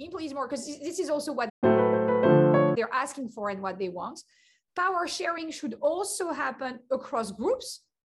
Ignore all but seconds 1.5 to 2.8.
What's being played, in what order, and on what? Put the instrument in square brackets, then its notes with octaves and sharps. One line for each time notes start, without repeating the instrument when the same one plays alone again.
[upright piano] A2 F#3 A3 C5
B4
C5
B4
D3 F3 A3 C5
C#5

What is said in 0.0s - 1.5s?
employees more because this is also what